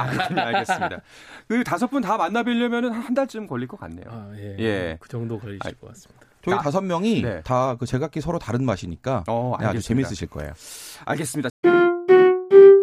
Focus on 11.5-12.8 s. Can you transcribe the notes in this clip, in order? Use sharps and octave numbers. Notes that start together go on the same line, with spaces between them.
F4
F#4
G4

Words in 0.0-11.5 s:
아, 알겠습니다. 그 다섯 분 다 만나뵈려면 한 달쯤 걸릴 것 같네요. 아, 예. 예. 그 정도 걸리실 아, 것 같습니다. 저희 나, 다섯 명이 네. 다그 제각기 서로 다른 맛이니까 어, 네, 아주 재미있으실 거예요. 알겠습니다.